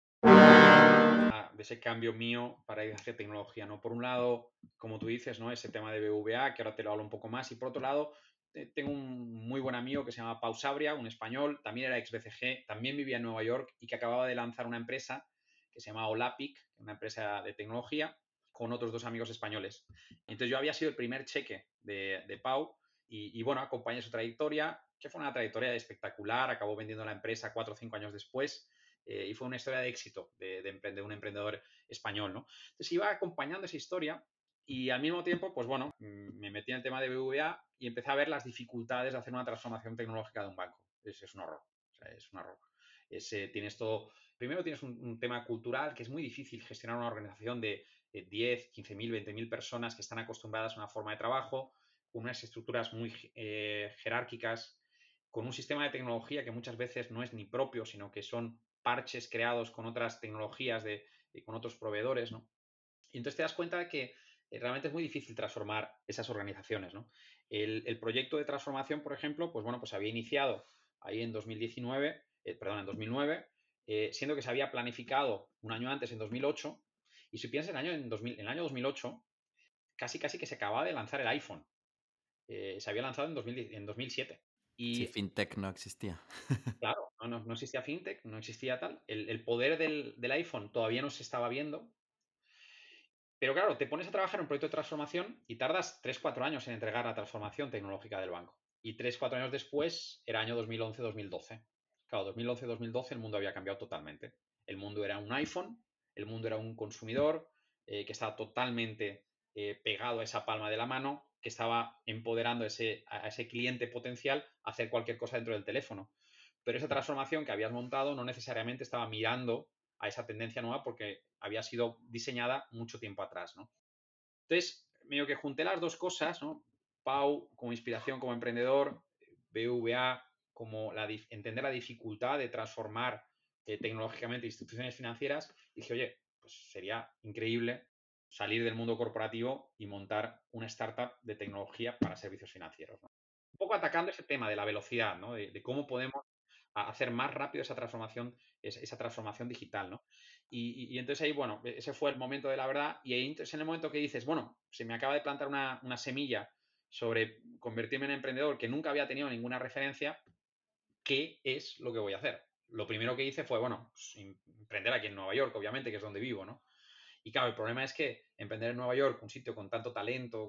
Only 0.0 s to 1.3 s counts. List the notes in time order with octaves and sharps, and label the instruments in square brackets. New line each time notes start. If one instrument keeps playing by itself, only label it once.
[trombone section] B2 D3 D#3 [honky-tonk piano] G3 A#3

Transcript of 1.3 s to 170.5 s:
ese cambio mío para ir hacia tecnología, ¿no? Por un lado, como tú dices, ¿no? Ese tema de BVA, que ahora te lo hablo un poco más, y por otro lado, tengo un muy buen amigo que se llama Pau Sabria, un español, también era ex BCG, también vivía en Nueva York y que acababa de lanzar una empresa que se llama Olapic, una empresa de tecnología, con otros dos amigos españoles. Entonces yo había sido el primer cheque de, Pau y, bueno, acompañé su trayectoria, que fue una trayectoria espectacular, acabó vendiendo la empresa cuatro o cinco años después eh, y fue una historia de éxito de, de, un emprendedor español, ¿no? Entonces iba acompañando esa historia y al mismo tiempo, pues bueno, mm, me metí en el tema de BVA y empecé a ver las dificultades de hacer una transformación tecnológica de un banco. Es, es un horror, es un horror. tienes todo, primero tienes un, tema cultural que es muy difícil gestionar una organización de, 10, 15 mil, 20 mil personas que están acostumbradas a una forma de trabajo, con unas estructuras muy eh, jerárquicas, con un sistema de tecnología que muchas veces no es ni propio, sino que son parches creados con otras tecnologías de, con otros proveedores, ¿no? Y entonces te das cuenta de que eh, realmente es muy difícil transformar esas organizaciones, ¿no? El, proyecto de transformación, por ejemplo, pues bueno, pues había iniciado ahí en 2019, eh, perdón, en 2009, eh, siendo que se había planificado un año antes, en 2008, y si piensas en el año, en 2000, en el año 2008, casi casi que se acababa de lanzar el iPhone. se había lanzado en, en 2007. Y, sí, FinTech no existía. claro, no, no, existía FinTech, no existía tal. El, poder del, del, iPhone todavía no se estaba viendo. Pero claro, te pones a trabajar en un proyecto de transformación y tardas 3-4 años en entregar la transformación tecnológica del banco. Y 3-4 años después era año 2011-2012. Claro, 2011-2012 el mundo había cambiado totalmente. El mundo era un iPhone, el mundo era un consumidor eh, que estaba totalmente eh, pegado a esa palma de la mano, que estaba empoderando a ese cliente potencial a hacer cualquier cosa dentro del teléfono. Pero esa transformación que habías montado no necesariamente estaba mirando a esa tendencia nueva porque había sido diseñada mucho tiempo atrás, ¿no? Entonces, medio que junté las dos cosas, ¿no? Pau como inspiración como emprendedor, BVA como la, entender la dificultad de transformar eh, tecnológicamente instituciones financieras, dije, oye, pues sería increíble salir del mundo corporativo y montar una startup de tecnología para servicios financieros. Un poco atacando ese tema de la velocidad, ¿no? de, cómo podemos hacer más rápido esa transformación, esa transformación digital, ¿no? Y, entonces ahí, bueno, ese fue el momento de la verdad y ahí es en el momento que dices, bueno, se me acaba de plantar una, semilla sobre convertirme en emprendedor que nunca había tenido ninguna referencia, ¿qué es lo que voy a hacer? Lo primero que hice fue, bueno, pues, emprender aquí en Nueva York, obviamente, que es donde vivo, ¿no? Y claro, el problema es que emprender en Nueva York, un sitio con tanto talento,